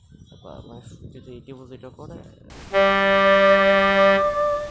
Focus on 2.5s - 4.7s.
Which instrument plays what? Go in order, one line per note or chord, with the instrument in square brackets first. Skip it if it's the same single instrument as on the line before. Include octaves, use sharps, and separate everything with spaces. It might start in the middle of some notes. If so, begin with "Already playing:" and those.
[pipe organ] G3 [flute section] D5 D6